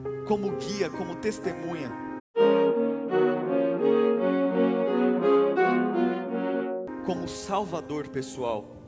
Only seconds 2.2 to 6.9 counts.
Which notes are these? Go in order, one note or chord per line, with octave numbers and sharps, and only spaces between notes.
F3 G#3 C#4 A#4
D#3 A#3 C#4
D#3 F#3 B3 F#4
F3 A#3 C#4
D#3 A#3 C#4 G#4
F#3 C#4
F#3 A#3 C#4
F#3 B3 G#4
F3 G#3 C#4 G#4
F3 G#3 B3 F#4
F#3 B3 F4
F#3 A#3 C#4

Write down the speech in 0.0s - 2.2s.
como guia, como testemunha